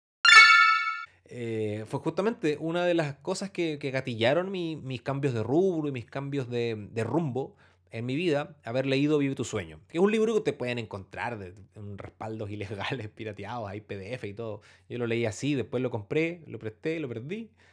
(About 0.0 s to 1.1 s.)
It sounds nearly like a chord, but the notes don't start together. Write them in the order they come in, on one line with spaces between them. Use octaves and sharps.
F6 A6 C#7 E6